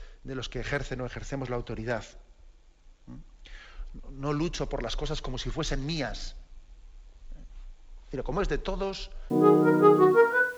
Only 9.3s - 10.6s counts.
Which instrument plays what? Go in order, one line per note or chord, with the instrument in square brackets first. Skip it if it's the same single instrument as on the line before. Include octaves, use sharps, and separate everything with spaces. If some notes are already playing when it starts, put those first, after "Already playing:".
Already playing: [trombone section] D#3 F#3 B3
[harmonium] G#4
A#4
G#4
F#4
A#4
B4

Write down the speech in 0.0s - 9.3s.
de los que ejercen o ejercemos la autoridad. No lucho por las cosas como si fuesen mías. Pero como es de todos,